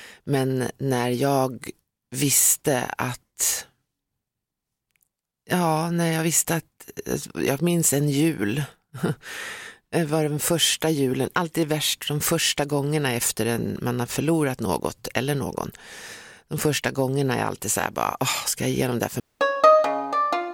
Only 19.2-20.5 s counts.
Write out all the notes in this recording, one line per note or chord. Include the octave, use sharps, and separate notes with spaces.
C#5
D#5
C#3
D5
F4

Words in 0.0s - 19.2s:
men när jag visste att Ja, när jag visste att, eh, jag minns en jul, det eh, var den första julen, alltid värst de första gångerna efter en, man har förlorat något eller någon. De första gångerna är alltid så här, bara, "Åh, ska jag igenom det här?" för